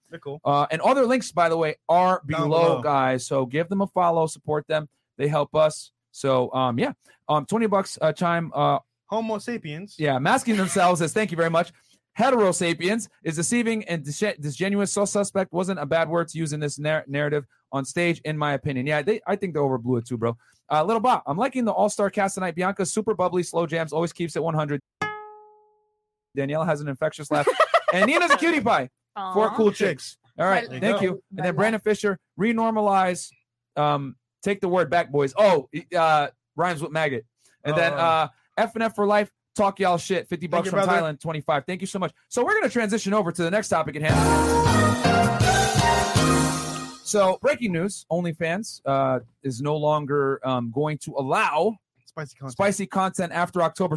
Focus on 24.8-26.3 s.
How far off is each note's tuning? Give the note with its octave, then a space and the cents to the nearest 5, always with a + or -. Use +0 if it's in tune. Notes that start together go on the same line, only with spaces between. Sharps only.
G#4 +35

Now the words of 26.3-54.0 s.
Danielle has an infectious laugh, and Nina's a cutie pie. Four cool chicks. All right, There you thank go. you. And then Brandon Fisher, renormalize. Um, take the word back, boys. Oh, uh, rhymes with maggot. And then Oh. uh, F and F for life. Talk y'all shit. Fifty bucks you, from. Thailand. Twenty five. Thank you so much. So we're gonna transition over to the next topic at hand. So breaking news: OnlyFans uh, is no longer um, going to allow Spicy content. spicy content after October.